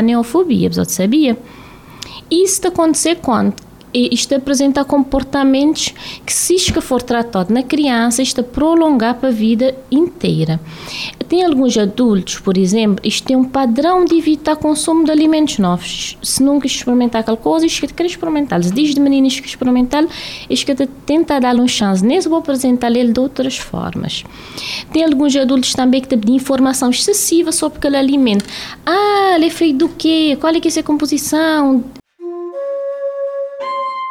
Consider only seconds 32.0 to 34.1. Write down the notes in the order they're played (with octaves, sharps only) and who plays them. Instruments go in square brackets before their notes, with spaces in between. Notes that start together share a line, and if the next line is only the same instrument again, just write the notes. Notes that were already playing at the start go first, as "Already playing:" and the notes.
[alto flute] F4
C#5
[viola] C6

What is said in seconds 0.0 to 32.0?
neofobia. Você sabia? Isso acontecer quando isto apresenta comportamentos que, se isto for tratado na criança, isto prolongar para a vida inteira. Tem alguns adultos, por exemplo, isto tem um padrão de evitar consumo de alimentos novos. Se nunca experimentar aquela coisa, isto quer experimentar. Se diz de meninos que experimentar, isto que tenta dar-lhe uma chance. Nem se vou apresentar ele de outras formas. Tem alguns adultos também que têm informação excessiva sobre aquele alimento. Ah, ele é feito do quê? Qual é que é a composição?